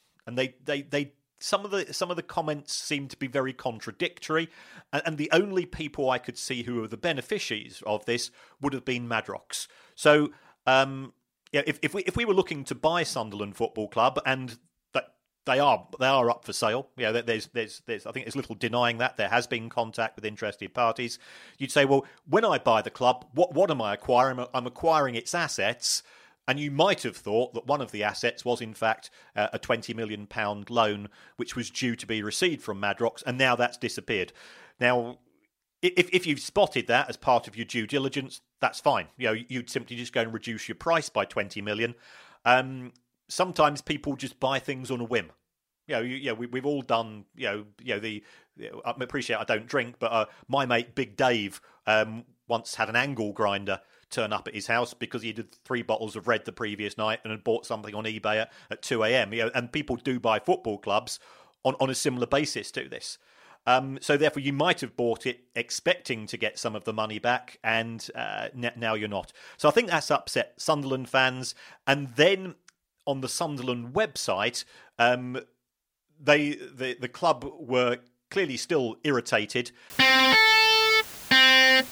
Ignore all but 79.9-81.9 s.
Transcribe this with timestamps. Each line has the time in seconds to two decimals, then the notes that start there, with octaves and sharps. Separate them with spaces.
80.00 C4
80.32 A4
81.31 C4